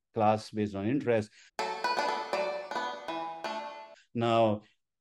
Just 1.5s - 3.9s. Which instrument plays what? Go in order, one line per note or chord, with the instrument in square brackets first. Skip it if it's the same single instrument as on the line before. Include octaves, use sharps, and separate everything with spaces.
[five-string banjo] F#3 A4
B4
B3 D4
A4
F#3 D5
B3 D4
E3
A3 D4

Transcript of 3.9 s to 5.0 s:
now